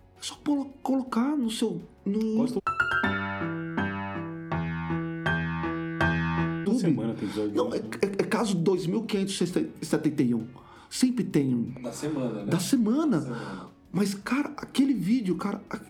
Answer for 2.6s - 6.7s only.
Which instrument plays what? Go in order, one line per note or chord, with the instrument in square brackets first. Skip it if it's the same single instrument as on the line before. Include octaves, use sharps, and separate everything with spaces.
[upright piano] E6
F6
G6
G2 A6
E3
G2 G6
E3
E2
E3
E2 G6
E3
E2 G6
E3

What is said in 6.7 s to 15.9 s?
Toda semana tem episódio. Não, é, é, é caso 2571. Sempre tem um. Da semana, né? Da semana. Da semana. Mas, cara, aquele vídeo, cara,